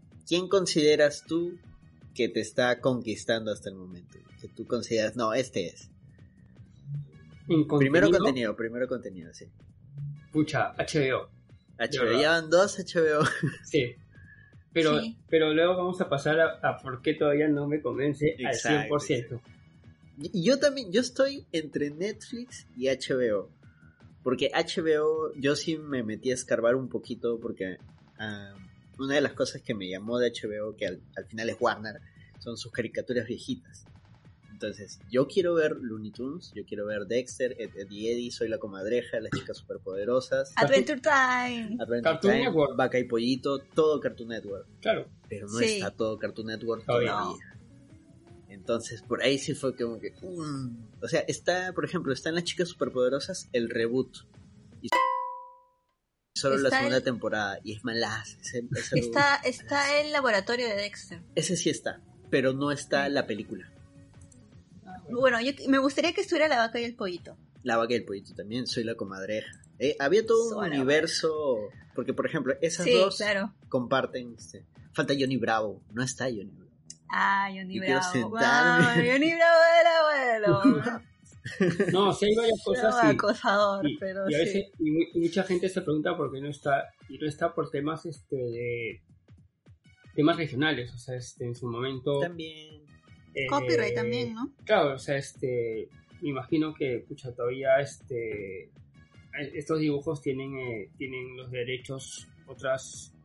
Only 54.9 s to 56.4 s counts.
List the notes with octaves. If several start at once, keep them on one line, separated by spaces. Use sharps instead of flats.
C5 B5